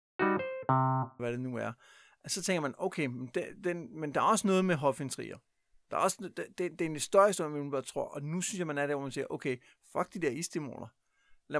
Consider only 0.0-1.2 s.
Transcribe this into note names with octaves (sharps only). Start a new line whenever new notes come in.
G3 D#4 F#4
C5
C3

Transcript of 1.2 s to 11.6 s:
hvad det nu er, så tænker man, okay, men, den, den, men der er også noget med hofintriger. Der er også, det, det, det er en større historie, end man tror, og nu synes jeg, man er der, hvor man siger, okay, fuck de der isdæmoner. Lad